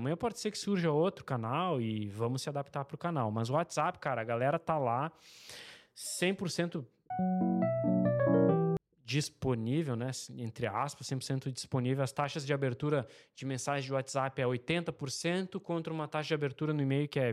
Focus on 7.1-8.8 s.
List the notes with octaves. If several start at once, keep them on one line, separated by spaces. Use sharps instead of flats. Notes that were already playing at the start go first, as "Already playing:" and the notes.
Already playing: F#5
F#3
A#3 E4
B2 E5
F#3 A#3 D4
B2 D5
C#5
F#3 C#4 E4
A#4
E3 G4